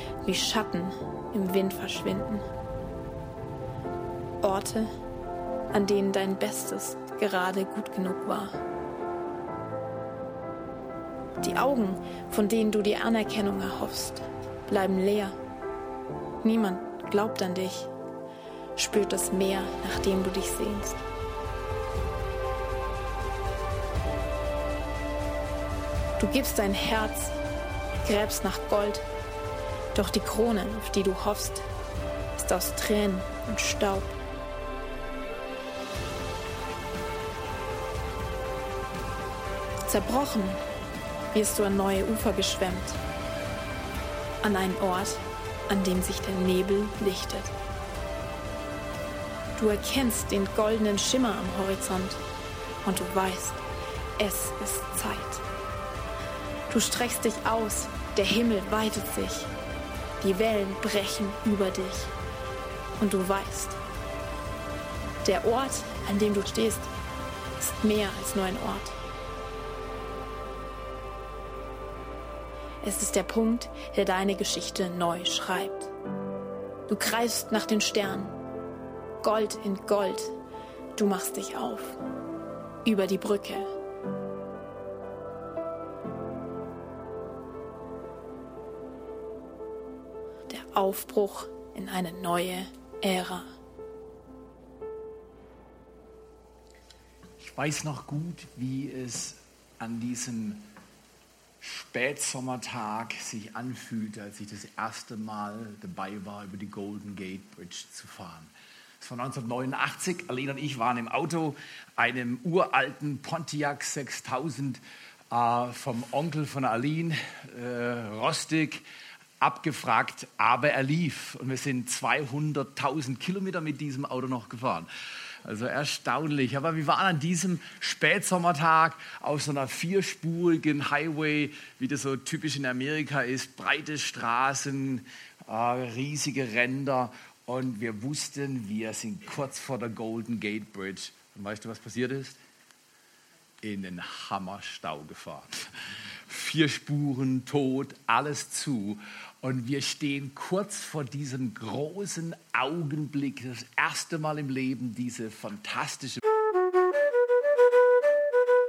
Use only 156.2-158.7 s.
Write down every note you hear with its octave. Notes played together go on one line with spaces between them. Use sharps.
A4
F#4
F#4
D5
B4
B4
D5
B4
B4
D5
B4
B4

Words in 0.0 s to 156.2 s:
wie Schatten im Wind verschwinden. Orte, an denen dein Bestes gerade gut genug war. Die Augen, von denen du die Anerkennung erhoffst, bleiben leer. Niemand glaubt an dich, spürt das Meer, nach dem du dich sehnst. Du gibst dein Herz, gräbst nach Gold, doch die Krone, auf die du hoffst, ist aus Tränen und Staub. Zerbrochen wirst du an neue Ufer geschwemmt, an einen Ort, an dem sich der Nebel lichtet. Du erkennst den goldenen Schimmer am Horizont und du weißt, es ist Zeit. Du streckst dich aus, der Himmel weitet sich, die Wellen brechen über dich. Und du weißt, der Ort, an dem du stehst, ist mehr als nur ein Ort. Es ist der Punkt, der deine Geschichte neu schreibt. Du greifst nach den Sternen, Gold in Gold, du machst dich auf, über die Brücke, Aufbruch in eine neue Ära. Ich weiß noch gut, wie es an diesem Spätsommertag sich anfühlte, als ich das erste Mal dabei war, über die Golden Gate Bridge zu fahren. Das war 1989. Alina und ich waren im Auto, einem uralten Pontiac 6000 äh, vom Onkel von Aline, äh, rostig, abgefragt, aber er lief. Und wir sind 200.000 Kilometer mit diesem Auto noch gefahren. Also erstaunlich. Aber wir waren an diesem Spätsommertag auf so einer vierspurigen Highway, wie das so typisch in Amerika ist. Breite Straßen, äh, riesige Ränder. Und wir wussten, wir sind kurz vor der Golden Gate Bridge. Und weißt du, was passiert ist? In den Hammerstau gefahren. Vier Spuren, tot, alles zu. Und wir stehen kurz vor diesem großen Augenblick, das erste Mal im Leben diese fantastische